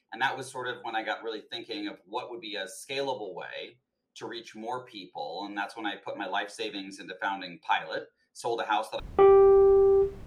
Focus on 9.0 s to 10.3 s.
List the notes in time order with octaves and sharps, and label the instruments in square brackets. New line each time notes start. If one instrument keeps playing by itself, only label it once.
[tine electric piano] G4